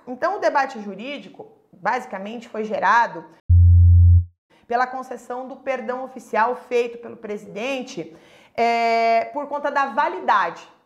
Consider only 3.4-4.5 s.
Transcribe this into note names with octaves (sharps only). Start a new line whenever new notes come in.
F2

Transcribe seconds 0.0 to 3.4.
Então, o debate jurídico, basicamente, foi gerado